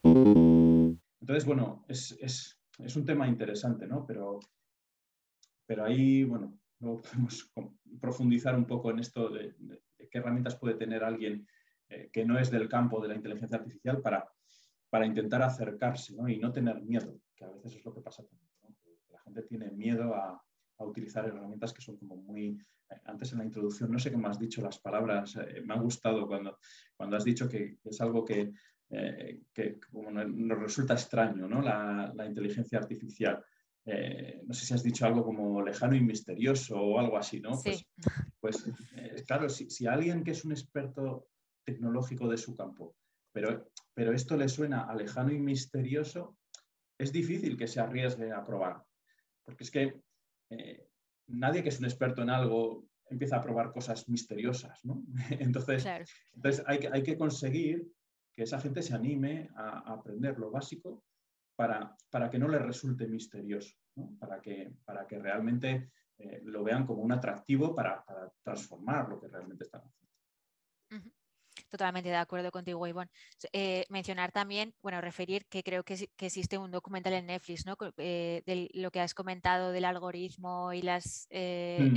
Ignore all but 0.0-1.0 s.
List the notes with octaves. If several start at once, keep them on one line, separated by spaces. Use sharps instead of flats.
E2
C3
G#2
E2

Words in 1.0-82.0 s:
Entonces, bueno, es, un tema interesante, ¿no? Pero, pero ahí, bueno, luego podemos profundizar un poco en esto de qué herramientas puede tener alguien eh, que no es del campo de la inteligencia artificial para, para intentar acercarse y no tener miedo, que a veces es lo que pasa también. La gente tiene miedo a, utilizar herramientas que son como muy... Eh, antes en la introducción, no sé me has dicho las palabras, eh, me ha gustado cuando, cuando has dicho que, es algo que, que nos resulta extraño, ¿no? la, la inteligencia artificial. Eh, no sé si has dicho algo como lejano y misterioso o algo así, ¿no? Sí. Pues, pues eh, claro, si, alguien que es un experto tecnológico de su campo, pero, pero esto le suena a lejano y misterioso, es difícil que se arriesgue a probar. Porque es que eh, nadie que es un experto en algo empieza a probar cosas misteriosas, ¿no? Entonces, entonces hay, que, hay que conseguir que esa gente se anime a, aprender lo básico para, para, que no le resulte misterioso, para, que, para que realmente eh, lo vean como un atractivo para, para, transformar lo que realmente están haciendo. Totalmente de acuerdo contigo, Ivonne. Eh, mencionar también, bueno, referir que creo que, existe un documental en Netflix, ¿no? Eh, de lo que has comentado del algoritmo y las eh, mm.